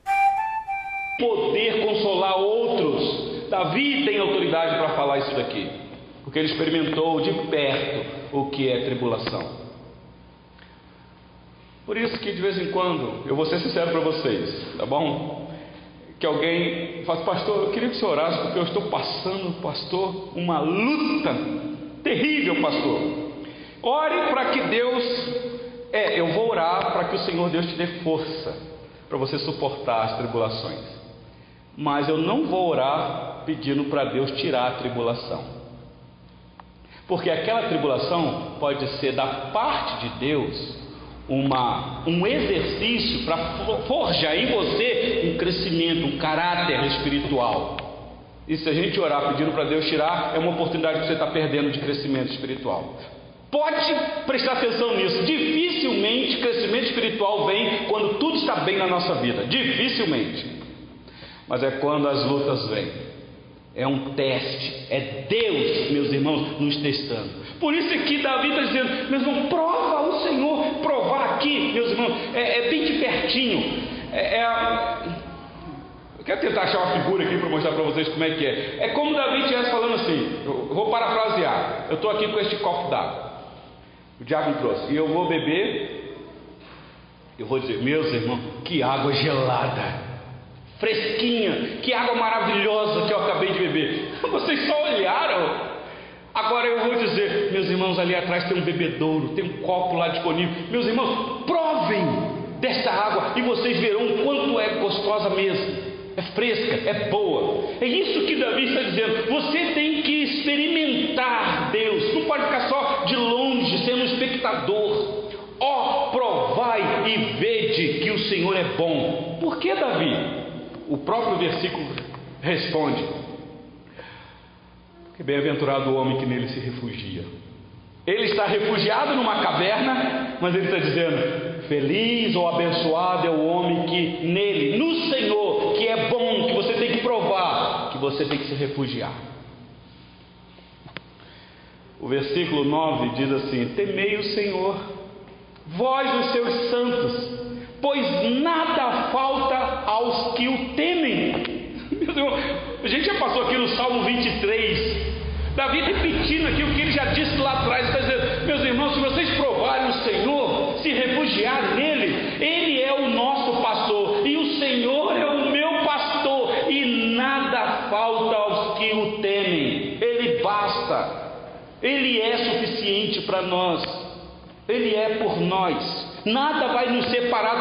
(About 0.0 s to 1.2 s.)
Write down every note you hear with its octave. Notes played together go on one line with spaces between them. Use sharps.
G5
A5
G5